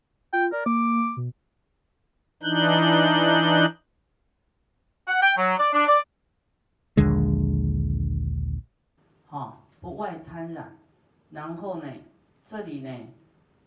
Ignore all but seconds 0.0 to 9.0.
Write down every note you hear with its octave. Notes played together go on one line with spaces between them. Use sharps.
F4 G5
A#4 D5
A#3 D6
B2
E3 D4 D#4 F#6 G6
F#5
G5
F#3
D5
D4
D5
A#1 D#2 D3 G#3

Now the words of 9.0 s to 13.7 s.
哈，不外贪染，然后呢，这里呢，